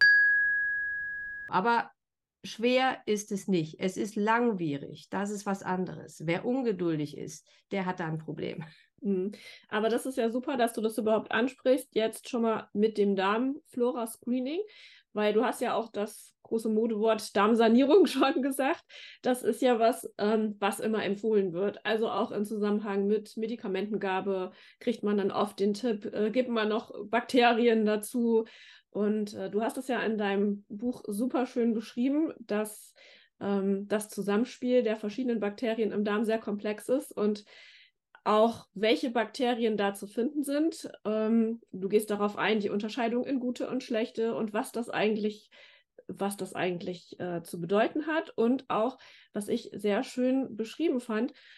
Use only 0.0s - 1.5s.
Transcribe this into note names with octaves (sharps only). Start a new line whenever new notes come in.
G#6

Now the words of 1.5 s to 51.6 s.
Aber schwer ist es nicht. Es ist langwierig. Das ist was anderes. Wer ungeduldig ist, der hat da ein Problem. Mhm. Aber das ist ja super, dass du das überhaupt ansprichst, jetzt schon mal mit dem Darmflora-Screening, weil du hast ja auch das große Modewort Darmsanierung schon gesagt. Das ist ja was, ähm, was immer empfohlen wird. Also auch im Zusammenhang mit Medikamentengabe kriegt man dann oft den Tipp, äh, gibt man noch Bakterien dazu. Und äh, du hast es ja in deinem Buch super schön beschrieben, dass ähm, das Zusammenspiel der verschiedenen Bakterien im Darm sehr komplex ist und auch welche Bakterien da zu finden sind. Ähm, du gehst darauf ein, die Unterscheidung in gute und schlechte und was das eigentlich, was das eigentlich äh, zu bedeuten hat. Und auch, was ich sehr schön beschrieben fand,